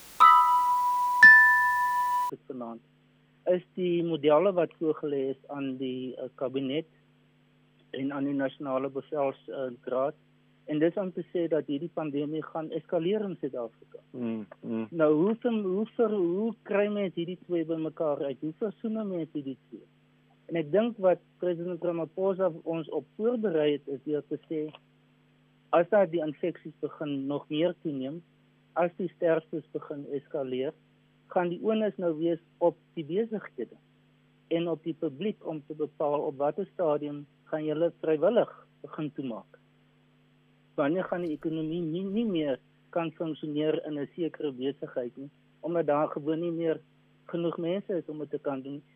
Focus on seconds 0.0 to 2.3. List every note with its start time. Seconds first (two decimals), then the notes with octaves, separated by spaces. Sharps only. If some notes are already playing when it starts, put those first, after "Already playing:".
0.20 B5 D#6 E6
1.23 A6